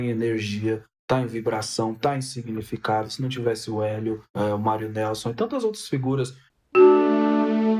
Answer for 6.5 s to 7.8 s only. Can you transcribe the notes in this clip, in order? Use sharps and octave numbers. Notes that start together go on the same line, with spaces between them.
A3 D4 F#4